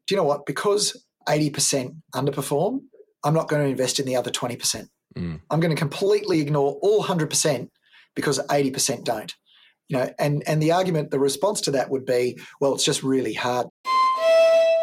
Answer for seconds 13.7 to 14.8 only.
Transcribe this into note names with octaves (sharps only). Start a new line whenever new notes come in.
C6
E5